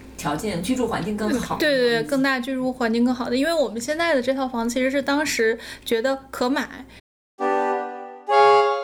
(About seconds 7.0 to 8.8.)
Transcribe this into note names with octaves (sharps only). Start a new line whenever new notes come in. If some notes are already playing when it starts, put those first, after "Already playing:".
B3 D4 G4
G#4 C#5 F5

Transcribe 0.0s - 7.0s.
条件、居住环境更好对对对，更大居住环境更好的，因为我们现在的这套房其实是当时觉得可买，